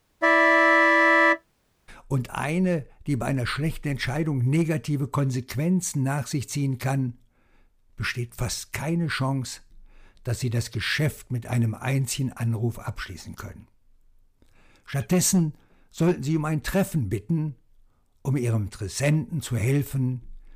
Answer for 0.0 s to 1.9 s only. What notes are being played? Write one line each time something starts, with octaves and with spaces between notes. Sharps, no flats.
E4 D5 E5